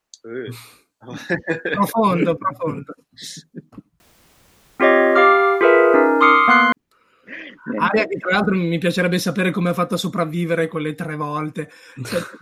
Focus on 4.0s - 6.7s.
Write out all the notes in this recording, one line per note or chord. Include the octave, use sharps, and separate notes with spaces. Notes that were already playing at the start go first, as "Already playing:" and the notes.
C4 F4 G4 C#5 D#5
G4 F5 B5 D6 F6
F4 G#4 A#4 B4 E5
C#4 D#4 A#4
C6 D6 D#6 F6 C7 C#7
A#3 B3 C6 F#6 C7